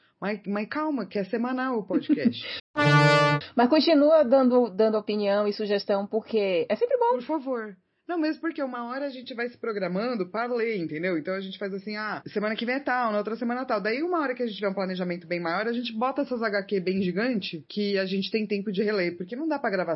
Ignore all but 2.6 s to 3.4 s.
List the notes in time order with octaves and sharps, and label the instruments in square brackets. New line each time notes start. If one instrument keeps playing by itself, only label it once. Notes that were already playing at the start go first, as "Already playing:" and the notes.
[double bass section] D3 D#3 [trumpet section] D4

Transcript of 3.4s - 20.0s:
mas continua dando, dando opinião e sugestão, porque é sempre bom. Por favor. Não, mesmo porque uma hora a gente vai se programando para ler, entendeu? Então a gente faz assim, ah, semana que vem é tal, na outra semana é tal. Daí uma hora que a gente tiver um planejamento bem maior, a gente bota essas HQ bem gigante que a gente tem tempo de reler, porque não dá para gravar